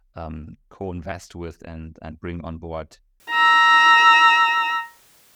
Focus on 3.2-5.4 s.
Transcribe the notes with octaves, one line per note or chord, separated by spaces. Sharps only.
A#5 E6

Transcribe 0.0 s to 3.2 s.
um, co-invest with and and bring on board